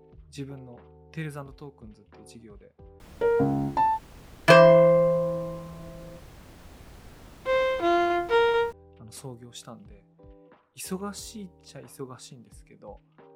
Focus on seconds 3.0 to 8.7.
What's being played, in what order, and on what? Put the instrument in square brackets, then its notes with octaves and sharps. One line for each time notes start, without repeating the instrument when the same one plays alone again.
[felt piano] A#4
C#2
A5
[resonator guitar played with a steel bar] E3 C5
[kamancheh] C5
F4
A#4